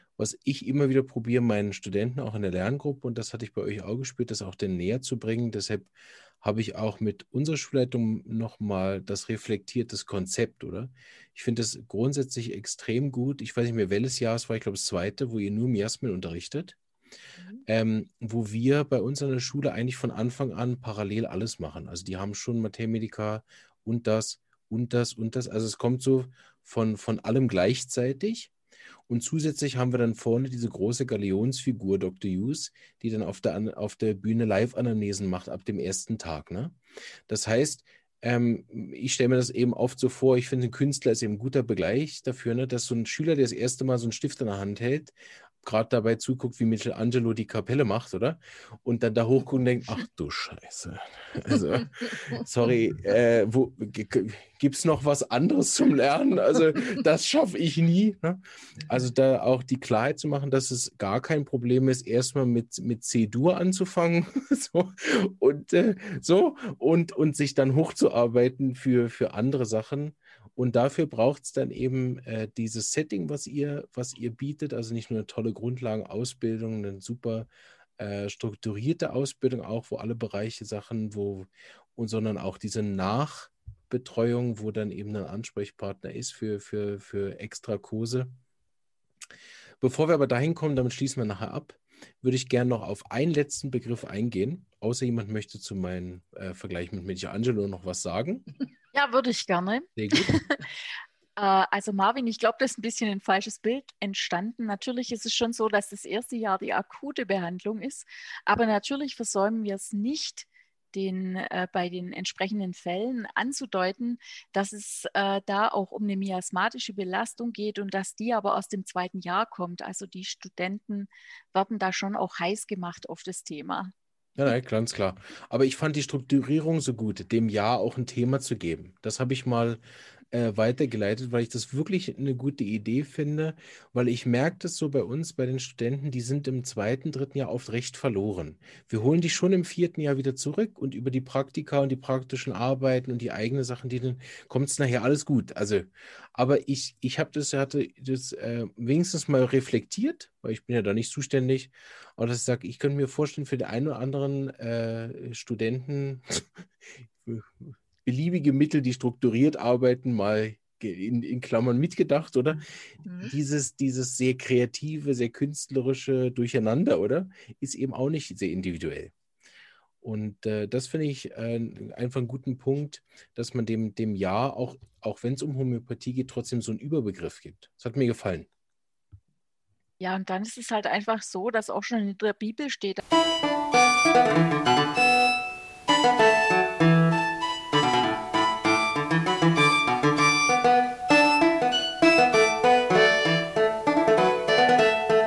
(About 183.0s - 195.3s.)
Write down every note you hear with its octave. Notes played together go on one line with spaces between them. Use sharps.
E4 B5
D4
B3 D6
E4
B3
A3
D3
E3
D3
B2 F#6
D3
B3 E6
D4 B5
B3
A3 A5
F#3
E3
A5
B5
D3 B5
B2
B2
A2
A2 B5
A2 D6
D3
E3
F#3 B5
E3
D3 D6
B2
D3
D3 D6
B3
B3
D4 E6
E4
B3
F#6
E4 E6
B3
A3 D6
B3 B4
F#3
A3 D5
E3
A3
D4
E4
A3
F#3 B4
A3 D5
B3
B3
A3 E5
A3